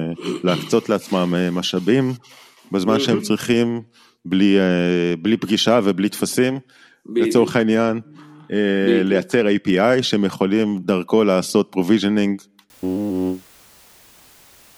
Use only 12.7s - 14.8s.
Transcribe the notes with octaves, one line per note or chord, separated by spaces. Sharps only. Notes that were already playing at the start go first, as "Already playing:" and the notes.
F#2
G#2
F#2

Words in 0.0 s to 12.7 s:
להקצות לעצמם אה, משאבים בזמן שהם צריכים, בלי, בלי פגישה ובלי טפסים, לצורך העניין, לייצר API שהם יכולים דרכו לעשות provisioning